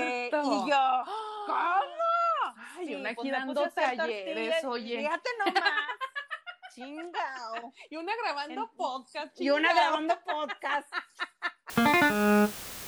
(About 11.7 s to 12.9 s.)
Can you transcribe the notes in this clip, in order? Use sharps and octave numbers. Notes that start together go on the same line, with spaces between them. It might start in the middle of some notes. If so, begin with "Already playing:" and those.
A#3
D4
F4
D4
G#3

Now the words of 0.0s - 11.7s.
Lo que... Y yo, ¿cómo? Ay, una pues dando talleres, oye. Fíjate nomás. Chingao. Y una grabando podcast. Y una grabando podcast.